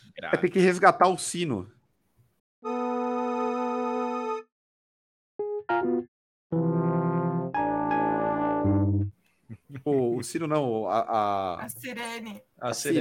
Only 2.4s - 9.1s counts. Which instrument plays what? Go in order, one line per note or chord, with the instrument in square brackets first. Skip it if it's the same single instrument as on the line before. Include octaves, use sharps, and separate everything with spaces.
[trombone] B3 [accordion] A4 D#6
[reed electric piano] G#4
F4 F5 G#5 A#5 F6
B3 F4 F#4
[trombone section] C3 F3 [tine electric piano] E3
[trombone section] A1 D4 [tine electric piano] G#5 A#5
[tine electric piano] G#5
G2 D#4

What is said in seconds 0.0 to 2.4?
Grave. Vai ter que resgatar o sino.